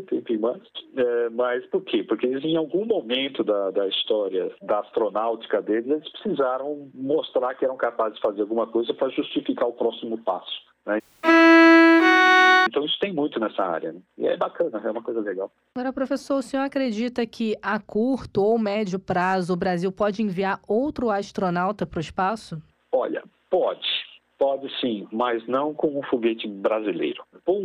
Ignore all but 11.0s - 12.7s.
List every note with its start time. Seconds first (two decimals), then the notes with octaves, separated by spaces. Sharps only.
11.24 E4
12.02 F#4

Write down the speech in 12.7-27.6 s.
Então isso tem muito nessa área. Né? E é bacana, é uma coisa legal. Agora, professor, o senhor acredita que a curto ou médio prazo o Brasil pode enviar outro astronauta para o espaço? Olha, pode. Pode sim, mas não com um foguete brasileiro. Pôr